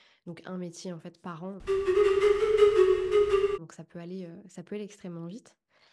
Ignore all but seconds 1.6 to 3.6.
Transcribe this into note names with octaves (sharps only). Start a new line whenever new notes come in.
G4
F#4
G#4
G4
G#4
A4
G#4
F#4
G#4
G4